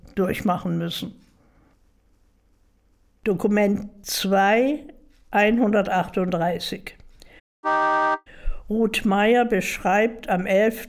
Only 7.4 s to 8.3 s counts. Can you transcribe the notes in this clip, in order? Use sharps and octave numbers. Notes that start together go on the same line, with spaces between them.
D#4 G4